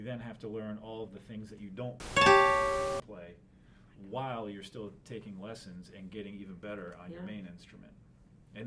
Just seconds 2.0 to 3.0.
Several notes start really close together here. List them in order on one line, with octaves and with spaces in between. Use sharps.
C#5 A5 G4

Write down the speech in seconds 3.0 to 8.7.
play while you're still taking lessons and getting even better on your main instrument. And